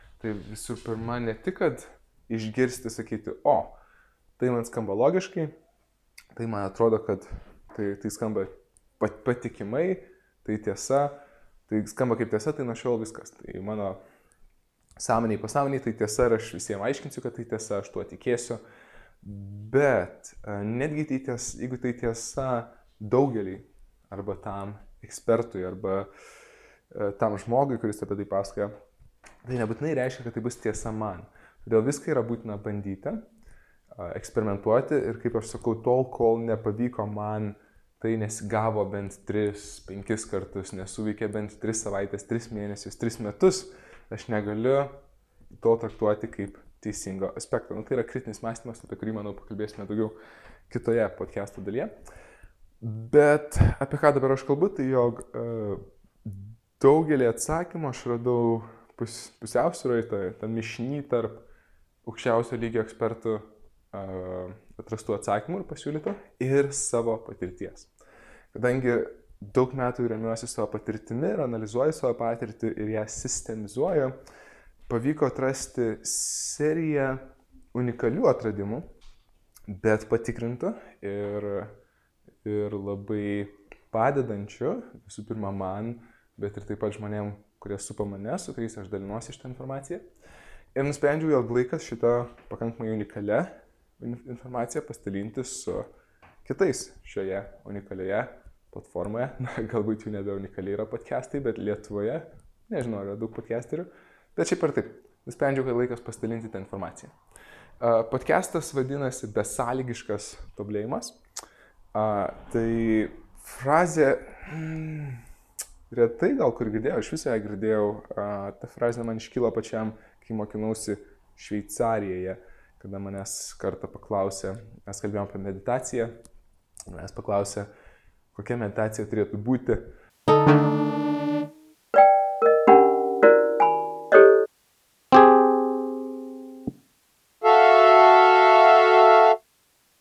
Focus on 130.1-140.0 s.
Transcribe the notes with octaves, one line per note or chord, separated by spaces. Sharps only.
D3 D#4 A4
D3 D#3 A3 D4
B4 D5 G5
A#4 D#5
C#4 D4 G4 A#4 F#5 B5
E4 F#4 A#4 C5 D5
G#5 B5
E4 G4 A4 C5 C#5 D#5
C4 G4 G#4
F#4 A4 E5 F5